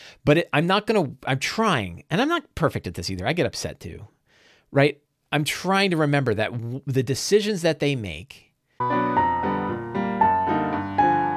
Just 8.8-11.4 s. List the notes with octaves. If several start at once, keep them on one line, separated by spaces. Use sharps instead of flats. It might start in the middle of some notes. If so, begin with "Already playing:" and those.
Already playing: B2 B5
F#3 B3 D4
F2 A#5
D3 G3 B3
A#2
G3 A#3
F#2 A5
D3 G3 A#3 D#4
G2
D3 F3 G#5